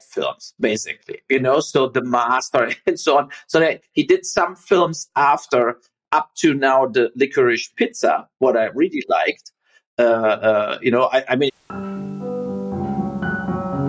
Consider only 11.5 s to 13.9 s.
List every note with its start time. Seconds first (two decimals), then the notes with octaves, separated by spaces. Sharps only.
11.70 G3 E6
11.95 D3
12.20 B3
12.46 G3
12.71 C#2
12.97 F#3
13.22 F#3 F#6
13.48 F#3
13.72 C#3